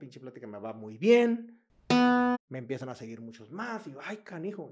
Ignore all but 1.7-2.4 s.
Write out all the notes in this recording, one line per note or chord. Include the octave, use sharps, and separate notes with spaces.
B3